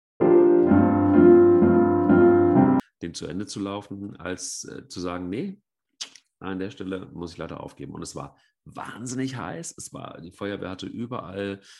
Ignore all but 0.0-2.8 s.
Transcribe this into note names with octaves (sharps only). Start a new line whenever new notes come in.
F3 A#3 D4 G4 C5
G2 F3 C4 F4
G2 F3 C4 F4
G2 F3 C4 F4
G2 F3 C4 F4
C3 G3 C4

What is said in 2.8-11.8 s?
den zu Ende zu laufen, als äh, zu sagen, nee, an der Stelle muss ich leider aufgeben. Und es war wahnsinnig heiß. Es war, die Feuerwehr hatte überall